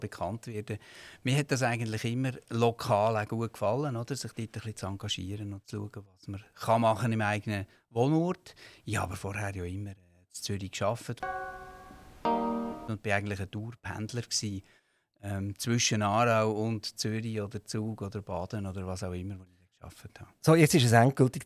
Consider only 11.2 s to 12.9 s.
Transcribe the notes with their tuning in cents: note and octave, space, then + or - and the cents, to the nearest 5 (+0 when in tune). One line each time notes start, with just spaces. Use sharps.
F#4 +35 C#5 -45 F#5 +0
G3 -25 A#3 -5 D#4 +0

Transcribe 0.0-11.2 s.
bekannt werden. Mir hat das eigentlich immer lokal auch gut gefallen, oder? sich dort ein bisschen zu engagieren und zu schauen, was man kann machen im eigenen Wohnort. Ich habe vorher ja immer äh, in Zürich gearbeitet